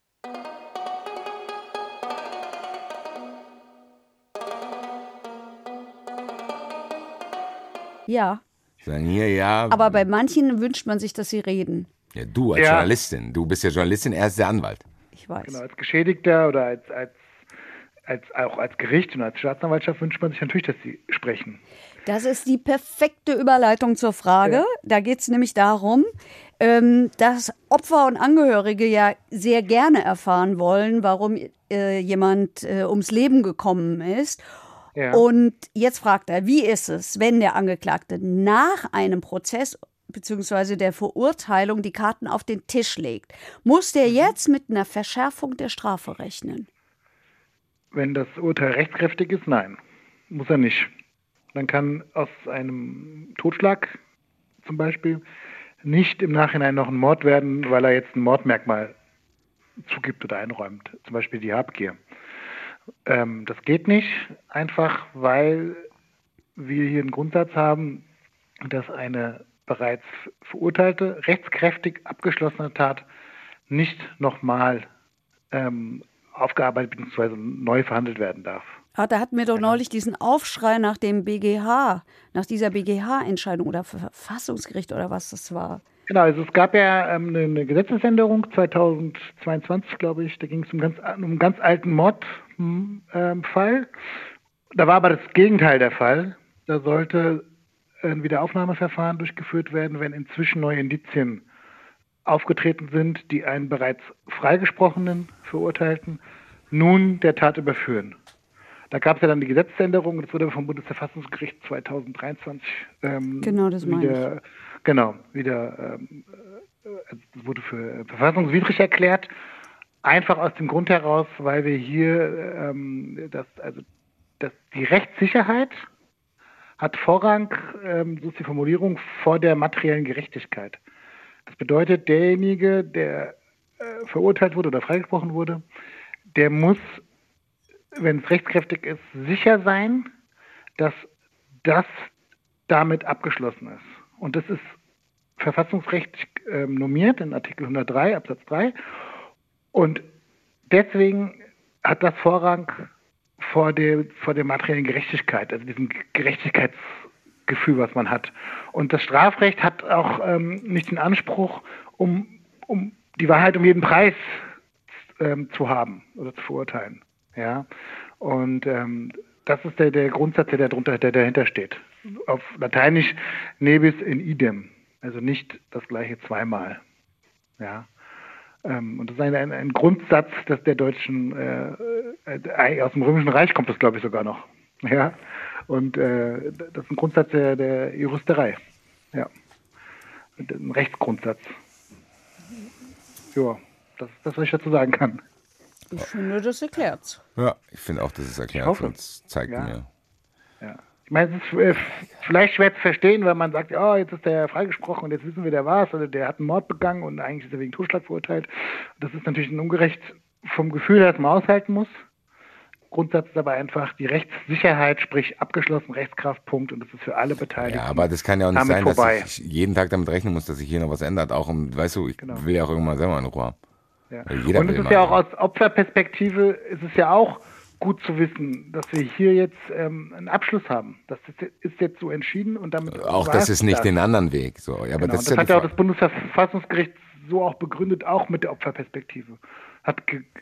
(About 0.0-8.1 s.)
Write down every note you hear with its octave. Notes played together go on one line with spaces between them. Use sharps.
B3
F4
D#4
F#4
F#4
G#4
F#4
G#4
G#4
G#4
B3
D4
D#4
F4
F#4
F4
F4
F#4
F#4
D#4
F4
D#4
B3
G#3
A#3
G#3
A#3
B3
B3
B3
A#3
B3
B3
B3
A#3
A#3
D4
D#4
D#4
F4
F#4
F4